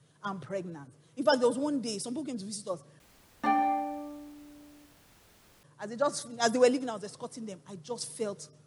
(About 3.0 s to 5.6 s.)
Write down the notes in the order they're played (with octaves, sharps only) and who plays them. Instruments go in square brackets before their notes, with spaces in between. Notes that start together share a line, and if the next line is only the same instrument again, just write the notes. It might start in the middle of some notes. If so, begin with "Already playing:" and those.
[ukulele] D4 D5 G5